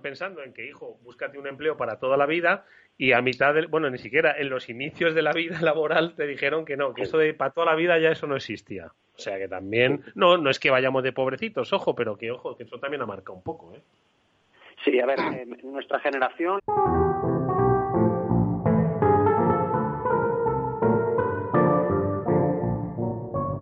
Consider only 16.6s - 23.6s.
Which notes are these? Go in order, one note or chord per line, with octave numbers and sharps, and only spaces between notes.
G#4
G4
E2 F#4
G4
C3 E3 A3
F#4
B1 G4
A2 F3
A#1
A2 E3
G2 G#4
A4
D3 F3 A#3
A4
D2 B4
B4
D3 F3 G#3 A#4
C2 A4
A#2 F#3 A3 A#4
G2 B4
D3 F3 A#3 D5
G2
D3 F3 A#3
A#1
A#2 F#3
G1 C#5